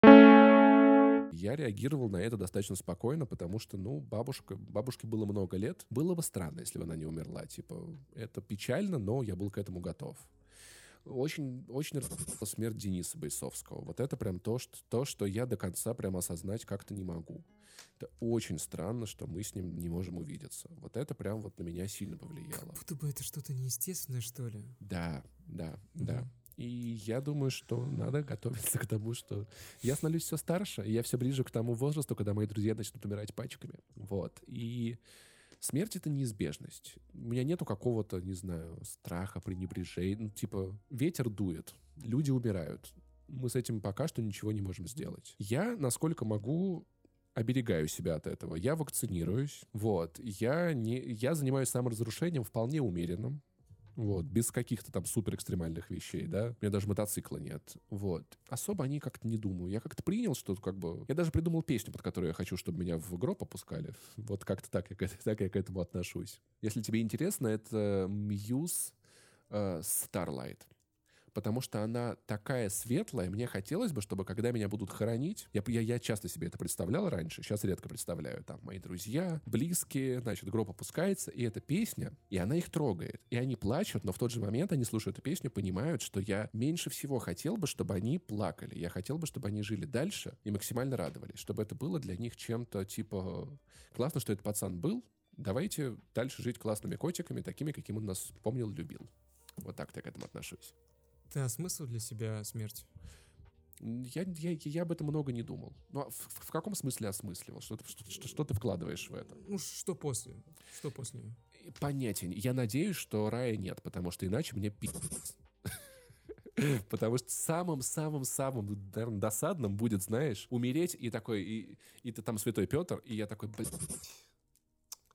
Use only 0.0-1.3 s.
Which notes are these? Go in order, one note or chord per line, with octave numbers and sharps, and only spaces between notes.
A3 C#4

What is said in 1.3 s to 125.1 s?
Я реагировал на это достаточно спокойно, потому что, ну, бабушка, бабушке было много лет. Было бы странно, если бы она не умерла. Типа, это печально, но я был к этому готов. Очень, очень смерть Дениса Бойцовского. Вот это прям то что, то, что я до конца прям осознать как-то не могу. Это очень странно, что мы с ним не можем увидеться. Вот это прям вот на меня сильно повлияло. Будто бы это что-то неестественное, что ли? Да, да, да. И я думаю, что надо готовиться к тому, что я становлюсь все старше, и я все ближе к тому возрасту, когда мои друзья начнут умирать пачками. Вот. И смерть— это неизбежность. У меня нету какого-то, не знаю, страха, пренебрежения. Ну, типа, ветер дует, люди умирают. Мы с этим пока что ничего не можем сделать. Я, насколько могу, оберегаю себя от этого. Я вакцинируюсь. Вот. Я, не, я занимаюсь саморазрушением вполне умеренным. Вот, без каких-то там супер экстремальных вещей, да. У меня даже мотоцикла нет. Вот. Особо они как-то не думаю. Я как-то принял, что как бы... Я даже придумал песню, под которую я хочу, чтобы меня в гроб опускали. Вот как-то так я, к так я к этому отношусь. Если тебе интересно, это Muse э, Starlight. Потому что она такая светлая, мне хотелось бы, чтобы когда меня будут хоронить, я, я, я часто себе это представлял раньше, сейчас редко представляю, там, мои друзья, близкие, значит, гроб опускается, и эта песня, и она их трогает, и они плачут, но в тот же момент они слушают эту песню, понимают, что я меньше всего хотел бы, чтобы они плакали, я хотел бы, чтобы они жили дальше и максимально радовались, чтобы это было для них чем-то типа, классно, что этот пацан был, давайте дальше жить классными котиками, такими, каким он нас помнил, любил. Вот так я к этому отношусь. Ты осмыслил для себя смерть? Я, я, я об этом много не думал. Ну, а в, в- каком смысле осмысливал? Что, ты- что, что, что ты вкладываешь в это? Ну, что после? Что после? Не- Я надеюсь, что рая нет, потому что иначе мне пиздец. Потому что самым-самым-самым, наверное, досадным будет, знаешь, умереть и такой, и, и ты там святой Петр, и я такой, блядь,